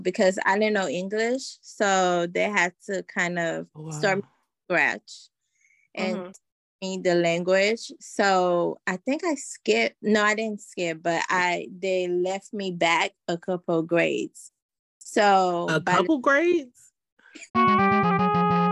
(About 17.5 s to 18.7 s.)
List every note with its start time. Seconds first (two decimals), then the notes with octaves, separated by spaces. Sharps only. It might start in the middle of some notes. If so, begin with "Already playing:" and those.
17.55 A#3 F#4
17.68 G#3
17.79 G3 G4
17.92 G#3
18.03 F3 G#4
18.10 G4
18.19 F#3 G#4
18.34 F3
18.50 F3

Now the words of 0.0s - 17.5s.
because i didn't know english so they had to kind of start scratch and Mhm. Me the language. So I think I skipped. No, I didn't skip, but I they left me back a couple grades. So a by the- couple grades